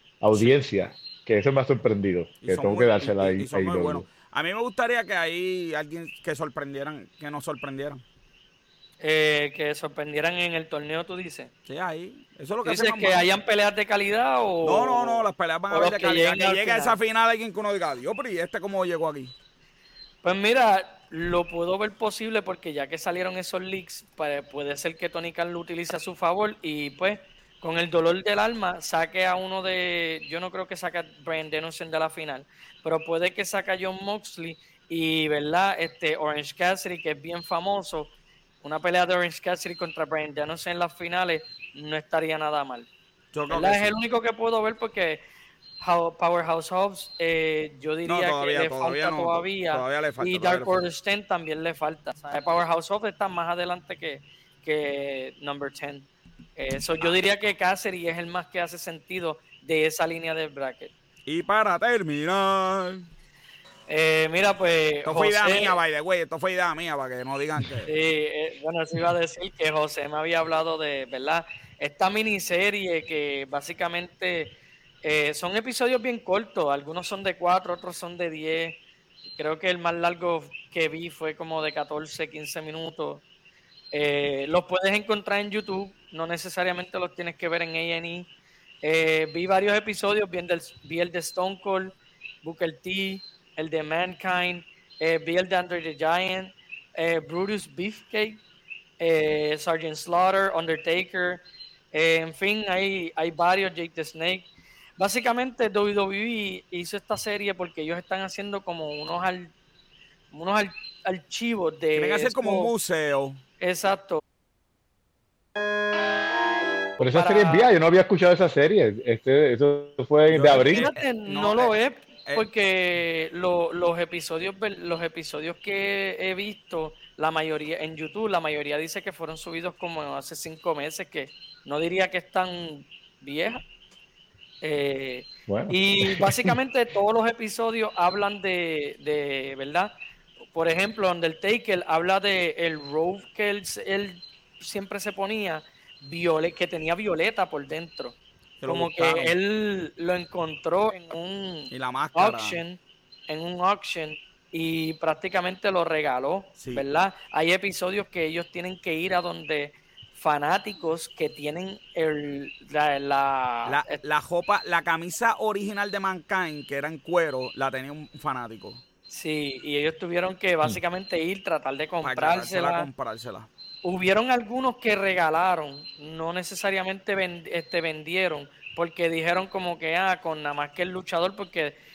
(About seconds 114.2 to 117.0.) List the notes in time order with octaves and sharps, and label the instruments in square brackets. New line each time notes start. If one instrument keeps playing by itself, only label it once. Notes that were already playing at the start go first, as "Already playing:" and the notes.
[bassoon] G#3 [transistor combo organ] G#5
[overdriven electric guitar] E4 G5
[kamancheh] F4 A#4
[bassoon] G2 [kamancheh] E5